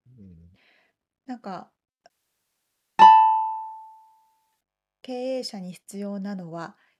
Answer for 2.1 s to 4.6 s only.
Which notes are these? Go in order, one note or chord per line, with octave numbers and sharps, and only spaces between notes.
A5 B5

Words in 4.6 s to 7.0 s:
経営者に必要なのは